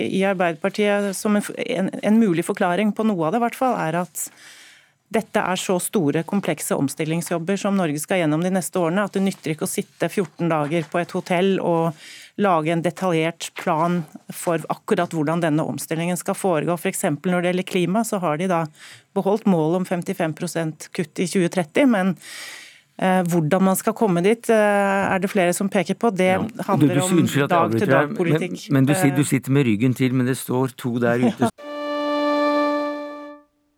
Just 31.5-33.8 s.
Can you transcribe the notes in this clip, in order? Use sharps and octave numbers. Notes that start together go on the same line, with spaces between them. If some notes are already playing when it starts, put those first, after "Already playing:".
D4 D5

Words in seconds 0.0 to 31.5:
i Arbeiderpartiet som en, en, en, mulig forklaring på noe av det, i hvert fall, er at dette er så store, komplekse omstillingsjobber som Norge skal gjennom de neste årene, at det nytter ikke å sitte 14 dager på et hotell og lage en detaljert plan for akkurat hvordan denne omstillingen skal foregå. F.eks. For når det gjelder klima, så har de da beholdt målet om 55% kutt i 2030, men hvordan man skal komme dit, eh, er det flere som peker på. Det ja. handler om dag-til-dag-politikk. Men, men du, sier, du, sitter med ryggen til, men det står to der ute